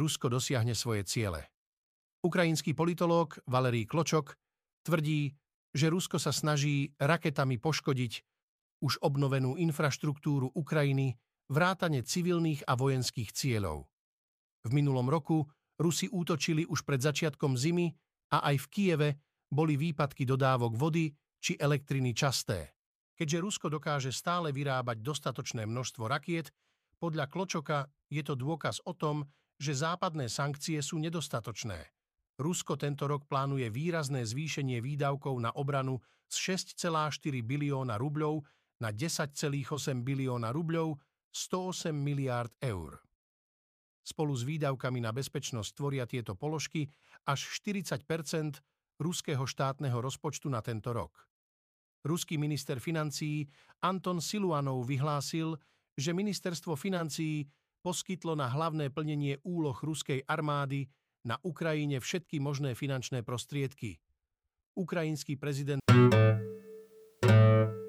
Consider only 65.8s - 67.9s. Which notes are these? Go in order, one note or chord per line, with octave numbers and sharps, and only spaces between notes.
B2
A2
B2
A2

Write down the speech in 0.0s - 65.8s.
Rusko dosiahne svoje ciele. Ukrajinský politológ Valerij Kločok tvrdí, že Rusko sa snaží raketami poškodiť už obnovenú infraštruktúru Ukrajiny, vrátane civilných a vojenských cieľov. V minulom roku Rusi útočili už pred začiatkom zimy a aj v Kieve boli výpadky dodávok vody či elektriny časté. Keďže Rusko dokáže stále vyrábať dostatočné množstvo rakiet, podľa Kločoka je to dôkaz o tom, že západné sankcie sú nedostatočné. Rusko tento rok plánuje výrazné zvýšenie výdavkov na obranu z 6,4 bilióna rubľov na 10,8 bilióna rubľov, 108 miliárd eur. Spolu s výdavkami na bezpečnosť tvoria tieto položky až 40% ruského štátneho rozpočtu na tento rok. Ruský minister financií Anton Siluanov vyhlásil, že ministerstvo financií poskytlo na hlavné plnenie úloh ruskej armády na Ukrajine všetky možné finančné prostriedky. Ukrajinský prezident